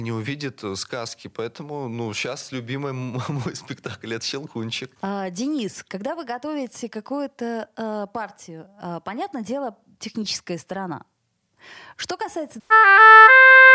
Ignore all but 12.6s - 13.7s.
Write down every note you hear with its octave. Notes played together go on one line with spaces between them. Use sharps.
A4
G4
A4
C5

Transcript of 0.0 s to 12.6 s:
не увидит э, сказки. Поэтому, ну, сейчас любимый мой спектакль это «Щелкунчик». А, Денис, когда вы готовите какую-то э, партию, э, понятное дело, техническая сторона. Что касается